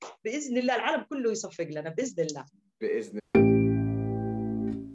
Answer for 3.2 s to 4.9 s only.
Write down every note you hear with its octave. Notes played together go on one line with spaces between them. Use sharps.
A1 A2 G4 D7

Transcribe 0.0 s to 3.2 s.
بإذن الله العالم كله يصفق لنا بإذن الله بإذن